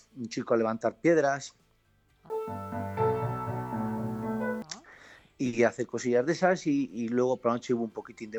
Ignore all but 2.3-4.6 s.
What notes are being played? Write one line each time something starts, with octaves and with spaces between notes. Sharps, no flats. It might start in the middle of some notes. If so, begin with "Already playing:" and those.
Already playing: A4
G2
G2
B1 A4
B1
B1
A2
B1
A3
B4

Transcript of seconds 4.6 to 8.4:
y hace cosillas de esas y, y luego por la noche hubo un poquitín de